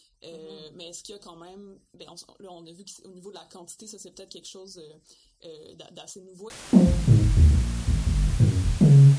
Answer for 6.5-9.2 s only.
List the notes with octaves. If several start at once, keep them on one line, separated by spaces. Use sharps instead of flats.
F3
G#1
G#2
F#1
D2
A#1
G#1
G1
D1
F#2
D#1
C#3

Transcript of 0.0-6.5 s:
Euh, mm-hmm. Mais est-ce qu'il y a quand même, ben on, là on a vu qu'au niveau de la quantité, ça c'est peut-être quelque chose euh, euh, d'assez nouveau.